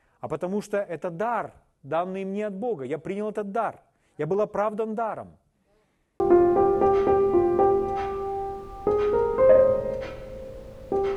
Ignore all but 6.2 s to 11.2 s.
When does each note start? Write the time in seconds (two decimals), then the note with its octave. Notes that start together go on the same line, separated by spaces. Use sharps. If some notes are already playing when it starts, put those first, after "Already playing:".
Already playing: F4 G4
6.30 F4
6.56 G4
6.81 G4
7.07 G4
7.33 F4
7.59 G4
8.87 G#4
9.13 A#4
9.38 C5
9.49 D#5
9.55 C#5
10.92 G4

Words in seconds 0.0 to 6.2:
а потому что это дар, данный мне от Бога. Я принял этот дар. Я был оправдан даром.